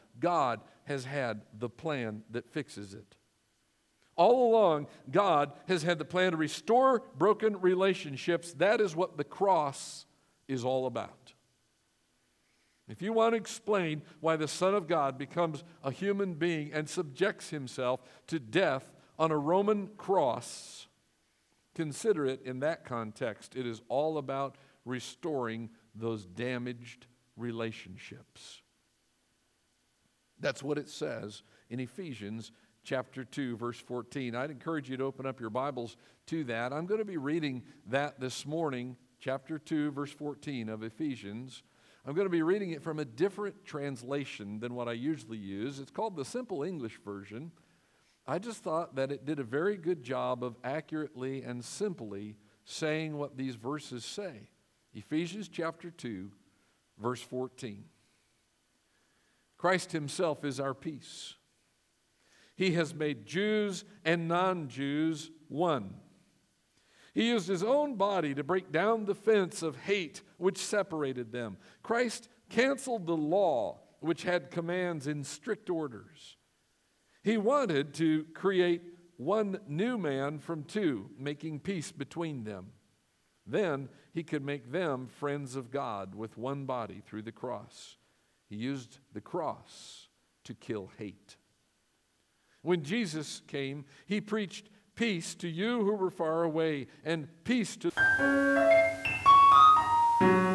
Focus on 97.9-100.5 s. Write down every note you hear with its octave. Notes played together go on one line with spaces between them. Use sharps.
G6
C#4
E5
C7
E7
C#6
D#6
A#5
F#3